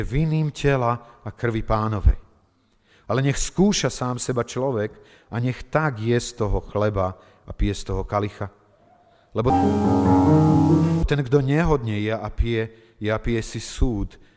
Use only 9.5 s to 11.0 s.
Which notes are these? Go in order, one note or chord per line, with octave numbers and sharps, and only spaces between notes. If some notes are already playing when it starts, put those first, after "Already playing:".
Already playing: F#2 G5
G#3
F#2
F#2
D#3
F#2
E3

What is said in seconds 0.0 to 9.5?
vinným tela a krvi pánovej. ale nech skúša sám seba človek a nech tak je z toho chleba a pije z toho kalicha. Lebo